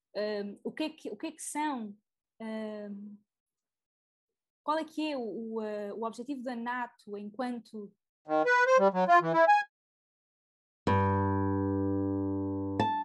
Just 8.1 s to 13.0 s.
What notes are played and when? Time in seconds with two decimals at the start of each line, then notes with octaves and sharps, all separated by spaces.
8.27 D#3
8.46 B4
8.67 C5
8.79 G3
8.94 F#3
9.08 F4
9.22 E3
9.33 E4
9.48 G#5
10.87 G2
12.79 A5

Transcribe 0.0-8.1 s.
um, o, que é que, o que é que são um, qual é que é o, o, eh, o objetivo da NATO enquanto